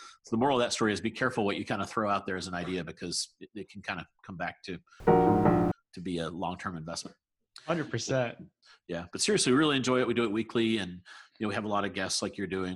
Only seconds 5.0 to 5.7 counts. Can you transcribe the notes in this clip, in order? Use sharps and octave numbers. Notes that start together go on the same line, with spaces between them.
A#1 F#4 A#4
G#2
A#1